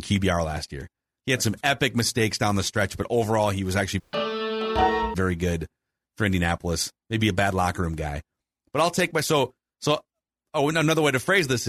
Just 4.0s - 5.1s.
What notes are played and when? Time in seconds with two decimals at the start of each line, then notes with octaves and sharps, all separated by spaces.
4.14 A3 D5
4.61 F#3
4.75 A#1 E4 A#4 F#5 A#5